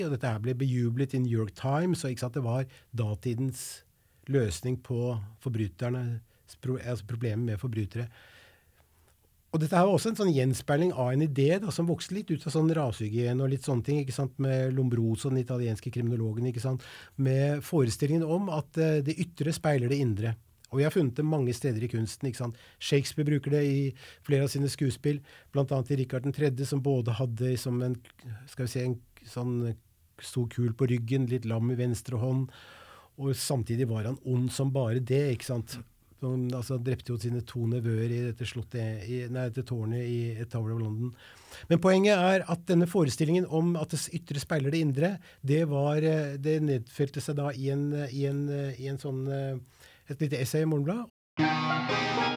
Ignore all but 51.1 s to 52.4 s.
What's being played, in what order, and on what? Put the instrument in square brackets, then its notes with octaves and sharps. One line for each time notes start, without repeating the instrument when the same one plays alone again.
[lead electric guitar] B2 [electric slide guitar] D#3 [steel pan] D#4 G5
[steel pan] F5
[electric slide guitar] D#4 G4 [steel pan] G#4 C5
[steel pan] A#4 G#5